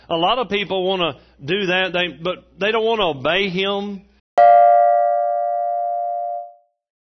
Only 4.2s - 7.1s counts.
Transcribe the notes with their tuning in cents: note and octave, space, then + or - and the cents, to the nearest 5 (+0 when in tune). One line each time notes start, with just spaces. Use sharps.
D5 +0 F5 +0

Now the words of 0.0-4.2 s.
A lot of people want to do that, they, but they don't want to obey Him.